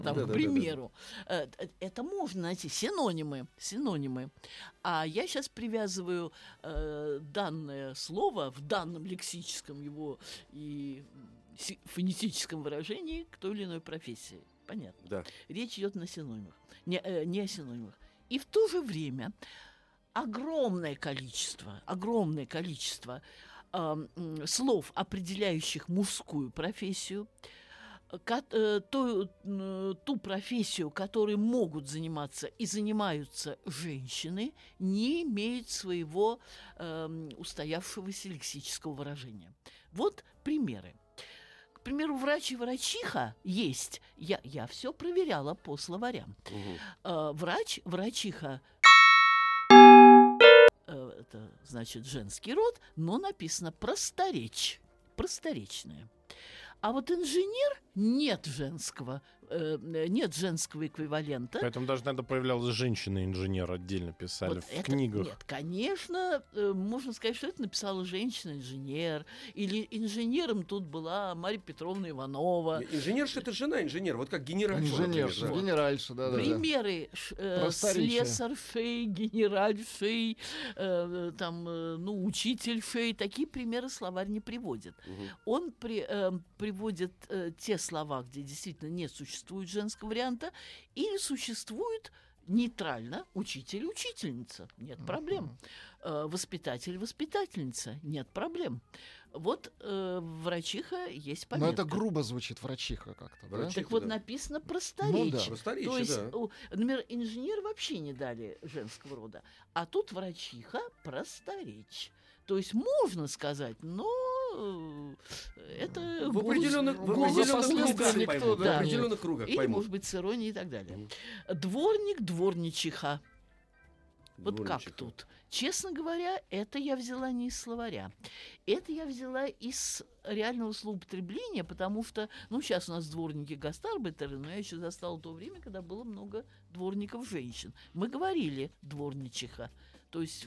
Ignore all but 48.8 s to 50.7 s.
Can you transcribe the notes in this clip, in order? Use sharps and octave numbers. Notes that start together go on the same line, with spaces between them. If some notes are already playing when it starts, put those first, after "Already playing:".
C#6 E6 A#6 C#7
B3 G4 G#5
A#4 B4 D5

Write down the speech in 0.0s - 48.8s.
там, да, да, к да, примеру. Э, э, Это можно найти. Синонимы. Синонимы. А я сейчас привязываю э, данное слово в данном лексическом его и фонетическом выражении к той или иной профессии. Понятно. Да. Речь идет на синонимах, не, э, не о синонимах. И в то же время огромное количество, огромное количество м, слов, определяющих мужскую профессию, э, ко- э, ту, ту профессию, которой могут заниматься и занимаются женщины, не имеют своего эм, устоявшегося лексического выражения. Вот примеры. Примеру, врач и врачиха есть. Я, я все проверяла по словарям. Э, врач, врачиха,